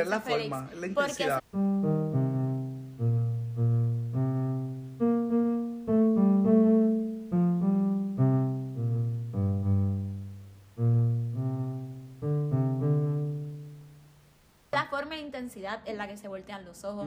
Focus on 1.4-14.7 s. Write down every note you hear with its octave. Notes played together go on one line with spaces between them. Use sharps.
G3
D#3
C3
A#2
A#2
C3
A#3
A#3
A3
G3
A3
F3
G3
C3
A#2
G2
G2
A#2
C3
D3
C3
D3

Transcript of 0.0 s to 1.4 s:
es la Félix, forma, la porque es intensidad.